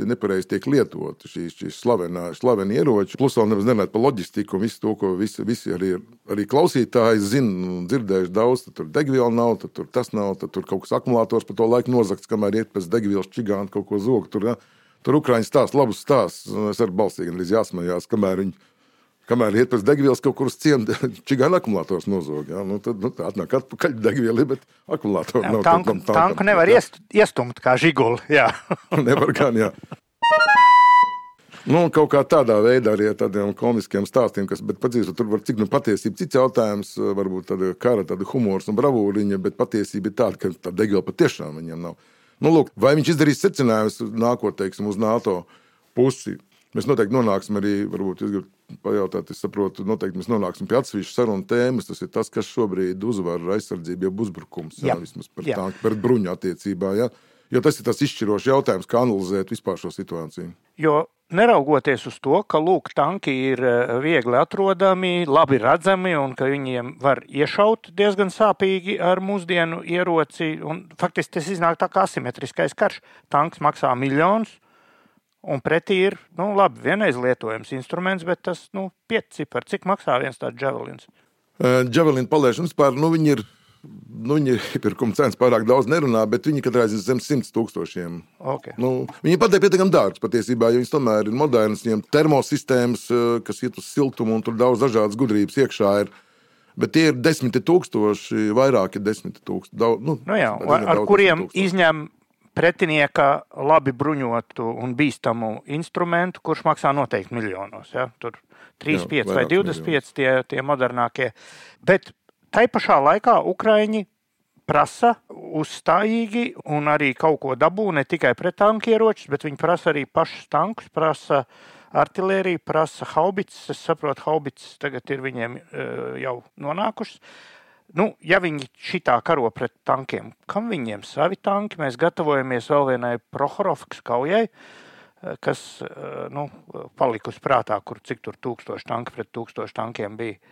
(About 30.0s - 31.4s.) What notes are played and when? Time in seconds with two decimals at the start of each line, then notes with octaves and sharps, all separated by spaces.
30.23 A#5
30.31 D#5
30.40 F6
30.48 G#5
30.56 B5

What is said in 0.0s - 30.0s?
nepareiz tiek lietot šīs, šīs slavenie ieroči. Plus vēl nemaz nerunāt par loģistiku un visu to, ko visi, visi arī, arī klausītāji zina un dzirdējuši daudz. Tad tur degviela nav, tad tur tas nav, tad tur kaut kas akumulators pa to laiku nozagts, kamēr iet pēc degvielas čigāna kaut ko zog. Tur, ja? tur Ukraiņas stāsta labus stāstus. Es ar balsīgi arī jāsmējās, kamēr viņi Kamēr iet pēc degvielas kaut kur uz ciemu, čigāna akumulators nozog. Ja? Nu, tad nu, atnāk atpakaļ degviela, bet akumulators nav. Tanku, tam, tanku nevar iest, iestumt kā žiguli. nevar gan, jā.